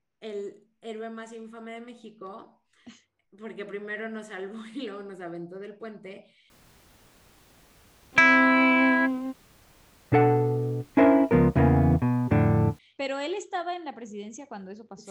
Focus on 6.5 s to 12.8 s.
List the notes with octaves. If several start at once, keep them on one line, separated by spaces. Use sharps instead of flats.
C4 E4
B2 D4 A4 F#5
C#4 D4 E4 A#4 C5 E5
C#2 F3 B3 A#4
E2 C#3 E3 A#3 B3
B2
F2 A2 D3 D4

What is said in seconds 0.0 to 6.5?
el héroe más infame de México, porque primero nos salvó y luego nos aventó del puente,